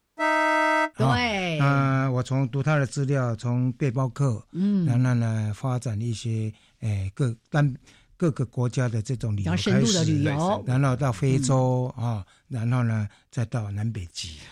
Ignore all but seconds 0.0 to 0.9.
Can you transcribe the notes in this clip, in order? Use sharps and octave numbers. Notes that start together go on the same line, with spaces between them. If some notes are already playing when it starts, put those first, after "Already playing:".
D#4 E5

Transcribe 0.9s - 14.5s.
对啊，我从读他的资料，从背包客，嗯，然后呢，发展一些诶各单。各个国家的这种旅游深入的旅游，然后到非洲啊，然后呢再到南北极。